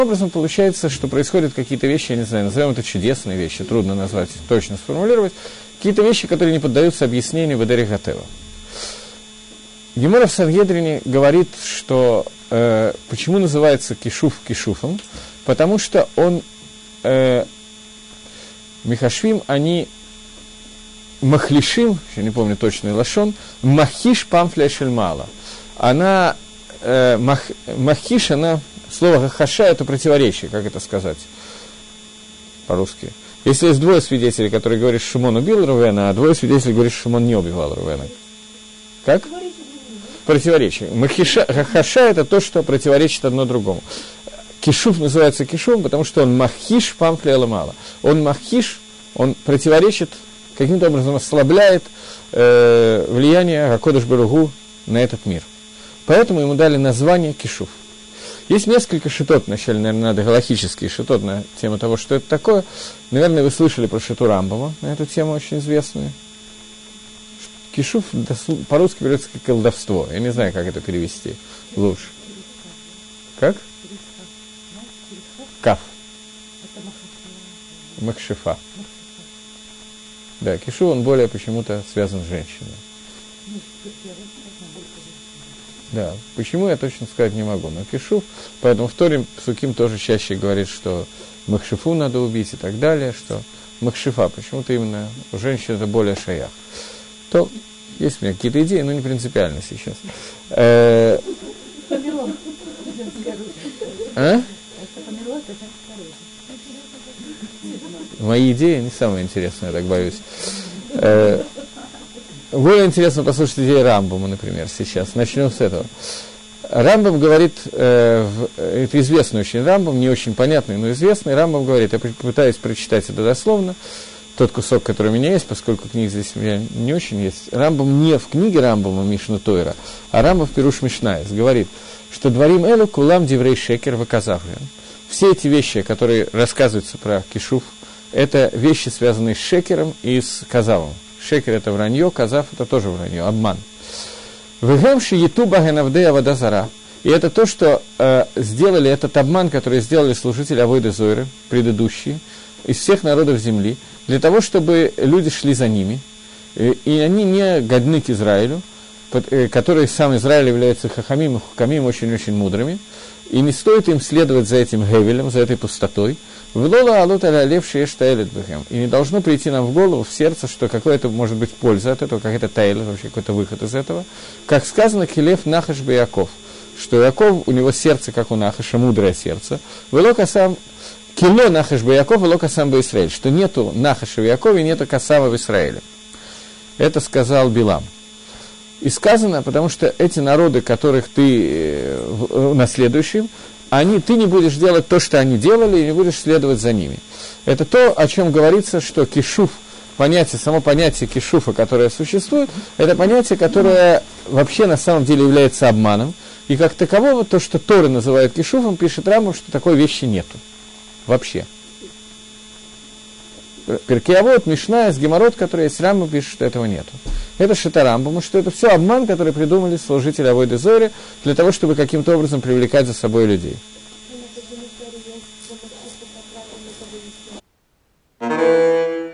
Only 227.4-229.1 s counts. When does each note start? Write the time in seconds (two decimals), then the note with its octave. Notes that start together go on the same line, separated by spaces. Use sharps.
228.22 A#2
228.30 D#3
228.38 E3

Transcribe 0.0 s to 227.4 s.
образом получается, что происходят какие-то вещи, я не знаю, назовем это чудесные вещи, трудно назвать, точно сформулировать, какие-то вещи, которые не поддаются объяснению в Дерехтева. Гемора в Сангедрине говорит, что э, почему называется кишуф кишуфом, потому что он, э, Михашвим, они махлишим, я не помню точный лашон, махиш памфля шельмала. Она, э, мах, махиш, она, слово хаша это противоречие, как это сказать по-русски. Если есть двое свидетелей, которые говорят, что Шимон убил Рувена, а двое свидетелей говорят, что Шимон не убивал Рувена. Как? Противоречие. Махиша, это то, что противоречит одно другому. Кишуф называется кишуфом, потому что он махиш памфля мало. Он махиш, он противоречит, каким-то образом ослабляет э, влияние Акодыш Баругу на этот мир. Поэтому ему дали название кишуф. Есть несколько шитот, вначале, наверное, надо галактические шитот на тему того, что это такое. Наверное, вы слышали про шиту Рамбова на эту тему очень известную. Кишуф по-русски берется как колдовство. Я не знаю, как это перевести лучше. Как? Каф. Махшифа. Да, кишу он более почему-то связан с женщиной. Да, почему я точно сказать не могу, но кишу, поэтому в Торе Суким тоже чаще говорит, что Махшифу надо убить и так далее, что Махшифа, почему-то именно у женщин это более шаях то есть у меня какие-то идеи, но не принципиально сейчас. Э, а? Мои идеи не самые интересные, я так боюсь. Э, более интересно послушать идеи Рамбома, например, сейчас. Начнем с этого. Рамбам говорит, э, это известный очень Рамбам, не очень понятный, но известный. Рамбам говорит, я пытаюсь прочитать это дословно, тот кусок, который у меня есть, поскольку книг здесь у меня не очень есть, Рамбам не в книге Рамбама Мишна Тойра, а Рамбам в Пируш Мишнаес говорит, что дворим элу кулам диврей шекер ваказавлен. Все эти вещи, которые рассказываются про кишуф, это вещи, связанные с шекером и с казавом. Шекер– это вранье, казав– это тоже вранье, обман. Вегемши ютуба генавдея водозара. И это то, что э, сделали этот обман, который сделали служители Авойда Зойры, предыдущие, из всех народов земли– для того, чтобы люди шли за ними, э, и они не годны к Израилю, э, который сам Израиль является хахамим и хукамим очень-очень мудрыми, и не стоит им следовать за этим гевелем, за этой пустотой, Влола алут алялев бхем. И не должно прийти нам в голову, в сердце, что какая-то может быть польза от этого, какая-то тайлер, вообще какой-то выход из этого. Как сказано, Хилев Нахаш Яков, что Яков, у него сердце, как у Нахаша, мудрое сердце. Велока сам Кило нахаш Яков и лока сам Израиль, что нету нахаша в Якове, нету касава в Израиле. Это сказал Билам. И сказано, потому что эти народы, которых ты э, наследующим, они, ты не будешь делать то, что они делали, и не будешь следовать за ними. Это то, о чем говорится, что кишуф, понятие, само понятие кишуфа, которое существует, это понятие, которое вообще на самом деле является обманом. И как такового, то, что Торы называют кишуфом, пишет Рамов, что такой вещи нету вообще. Перкиавод, Мишная, с Геморрот, который есть Рамбам, пишет, что этого нету. Это Шитарамбам, что это все обман, который придумали служители Авойды Зори для того, чтобы каким-то образом привлекать за собой людей.